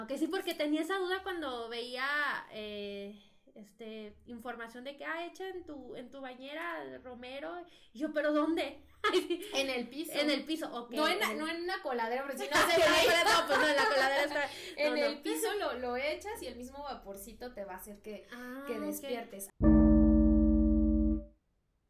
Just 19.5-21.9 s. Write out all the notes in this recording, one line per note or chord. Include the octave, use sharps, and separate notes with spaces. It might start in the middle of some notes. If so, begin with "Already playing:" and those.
G#1 C#2 A3 D#4 D5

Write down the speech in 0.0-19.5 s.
Ah, ok, sí, porque tenía esa duda cuando veía... Eh este, información de que, ah, echa en tu, en tu bañera romero. Y yo, ¿pero dónde? en el piso. En el piso, ok. No en, no en una coladera, porque si no se no, pues no, en la coladera está. en el piso lo, lo, echas y el mismo vaporcito te va a hacer que, ah, que despiertes.